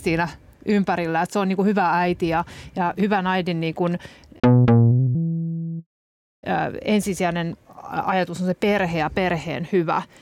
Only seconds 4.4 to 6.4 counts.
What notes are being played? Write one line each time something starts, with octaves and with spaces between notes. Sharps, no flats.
B2
A#2
B2
C3
B2
E3